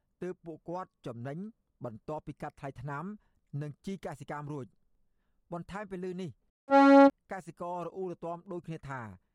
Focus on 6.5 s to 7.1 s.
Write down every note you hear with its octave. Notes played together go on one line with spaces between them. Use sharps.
C#4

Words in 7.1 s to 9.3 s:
កសិកររអ៊ូរទាំដូចគ្នាថា